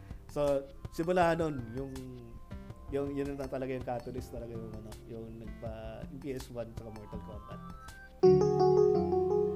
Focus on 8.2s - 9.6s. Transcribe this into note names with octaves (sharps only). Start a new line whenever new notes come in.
D#2 D3 F#3 F#4
G#4
F#4
G#4
F2 D#3 F#3 F4
F#4
G#4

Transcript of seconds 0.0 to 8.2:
So, simula nun, yung yung yun na talaga yung catalyst talaga yung ano, yung nagpa yung PS1 sa Mortal Kombat.